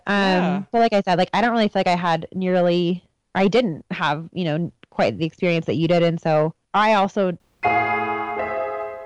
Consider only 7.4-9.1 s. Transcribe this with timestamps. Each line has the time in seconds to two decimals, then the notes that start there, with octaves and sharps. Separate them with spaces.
7.63 A2 G#4 F5 C#6 C7 D#7
8.36 G#4 C5 E5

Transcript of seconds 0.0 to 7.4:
Um, Yeah. but like I said, like I don't really feel like I had nearly, I didn't have, you know, quite the experience that you did, and so I also,